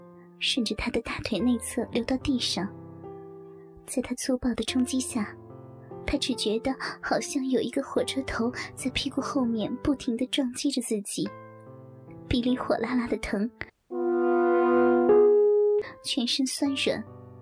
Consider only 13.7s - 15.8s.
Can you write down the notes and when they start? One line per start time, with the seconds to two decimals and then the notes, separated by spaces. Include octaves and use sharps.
13.93 B3 F4
15.09 G#4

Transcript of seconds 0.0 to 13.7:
顺着他的大腿内侧流到地上。在他粗暴的冲击下，他只觉得好像有一个火车头在屁股后面不停地撞击着自己，鼻里火辣辣的疼，